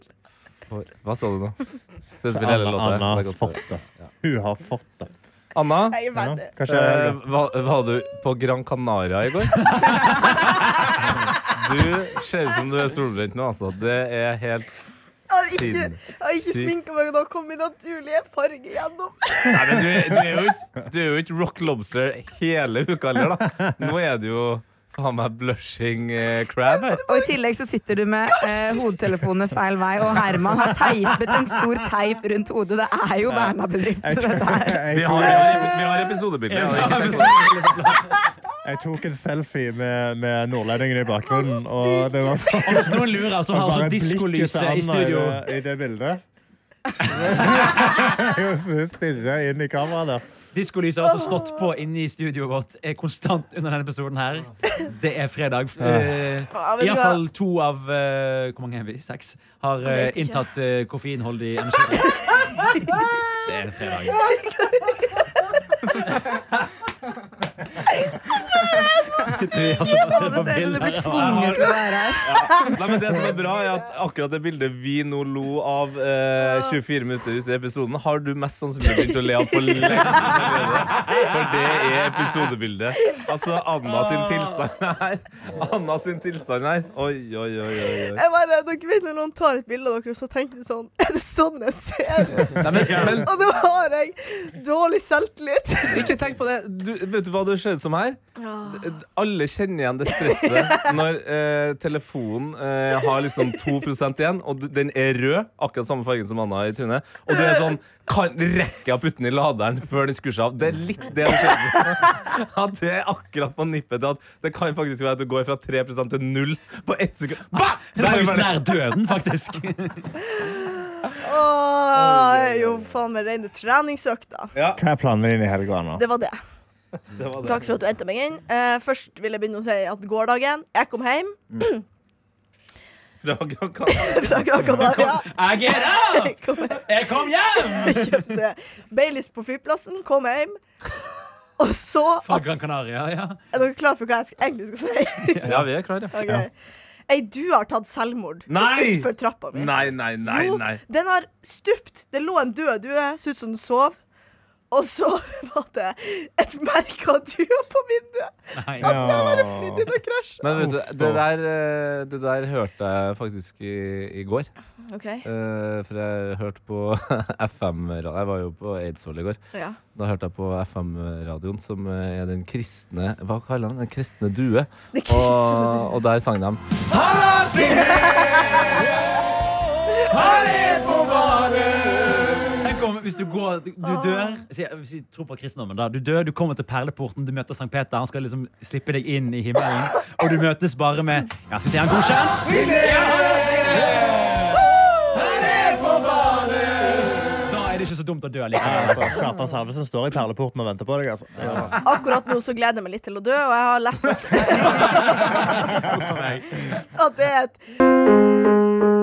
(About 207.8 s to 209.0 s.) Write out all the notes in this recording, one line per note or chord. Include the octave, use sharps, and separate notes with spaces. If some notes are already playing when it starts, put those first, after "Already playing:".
Already playing: C4 F4
G#3
G#3
G#3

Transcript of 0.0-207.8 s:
For- Hva sa du nå? Skal du spille hele låta? Anna har fått det. Hun har fått det. Anna, veldig eh, var, var du på Gran Canaria i går? Du ser ut som du er solbrent nå, altså. Det er helt Jeg har ikke, jeg har ikke sminka meg, og da kom min naturlige farge gjennom. Nei, men du, du, er jo ikke, du er jo ikke Rock Lobster hele uka heller, da. Nå er det jo faen meg blushing eh, crab her. Og i tillegg så sitter du med eh, hodetelefonene feil vei, og Herman har teipet en stor teip rundt hodet. Det er jo Berna-bedrift. så dette her. Vi har, vi har episodebilde. ikke jeg tok en selfie med, med nordlendingen i bakgrunnen. Og det var Og hvis noen lurer, så har altså til diskolyset Anna i studio. det, i det bildet. Hun stirrer inn i kameraet der. Diskolyset har også stått på inne i studioet vårt er konstant under denne episoden her. Det er fredag. Uh, er- Iallfall to av uh, Hvor mange er vi? Seks? Har uh, inntatt uh, koffeinholdig energi. Det er en fredag. sitter vi altså og ser det på ut som blir til å være her. Nei, men Det som er bra, er at akkurat det bildet vi nå lo av eh, 24 minutter ut i episoden, har du mest sannsynlig begynt å le av for lenge siden. For det er episodebildet. Altså Anna sin tilstand her. Anna sin tilstand her. Oi, oi, oi. oi. Jeg bare, dere vet når noen tar et bilde av dere, så tenker de sånn Er det sånn jeg ser ut? Og nå har jeg dårlig selvtillit. ikke tenk på det. Du, vet du hva det ser ut som her? Ja. Alle kjenner igjen det stresset når eh, telefonen eh, har liksom 2 igjen, og du- den er rød, akkurat samme fargen som Anna i trynet, og du er sånn kan, Rekker jeg å putte den i laderen før den skrur seg av? Det er litt det det kjenner. Ja, det er akkurat på nippet til at det kan faktisk være at du går fra 3% til 0 på ett sekund. Bah! Det er faktisk nær døden, faktisk. Åh, jo faen meg rene treningsøkta. Hva er planene dine i helga nå? Det var det. Det var det. Takk for at du endte meg inn. Uh, først vil jeg begynne å si at gårsdagen Jeg kom hjem Fra Gran Canaria. fra Gran Canaria. Jeg er der! Jeg kom hjem, Jeg kom hjem! kjøpte Baileys på flyplassen, kom hjem. Og så Fra Gran Canaria, ja. Er dere klare for hva jeg egentlig skal si? Ja, vi er klare. Ok. Ei du har tatt selvmord Nei! utfor trappa mi. Nei, nei, nei. Jo, den har stupt. Det lå en død due, så ut som den sov. Og så var det et merke av due på vinduet. Nei. At den bare flydde inn og krasja. Men vet du, det der, eh, det der hørte jeg faktisk i, i går. OK. Uh, for jeg hørte på FM Jeg var jo på Eidsvoll i går. Ja. Da hørte jeg på FM-radioen, som eh, er den kristne Hva kaller han Den kristne due. Det kristne Og, og der sang de Tenk om hvis du går Du, du dør Hvis vi tror på kristendommen da Du dør, du kommer til perleporten Du møter Sankt Peter Han skal liksom slippe deg inn i himmelen Og du møtes bare med Ja, skal vi si han godkjent? Da er det ikke så dumt å dø likevel Kjartan Salvesen står i perleporten og venter på deg. Altså. Er- Akkurat nå så gleder jeg meg litt til å dø, og jeg har lest at, at det er et,